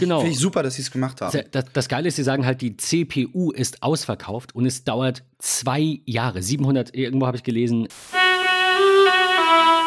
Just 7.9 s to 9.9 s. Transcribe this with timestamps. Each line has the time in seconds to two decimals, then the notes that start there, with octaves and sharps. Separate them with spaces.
8.13 F#4
8.44 F#4
8.76 G4
9.06 F#4
9.37 E4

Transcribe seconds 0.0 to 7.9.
ich, genau. find ich super, dass sie es gemacht haben. Das, das, Geile ist, sie sagen halt, die CPU ist ausverkauft und es dauert zwei Jahre. 700, irgendwo habe ich gelesen,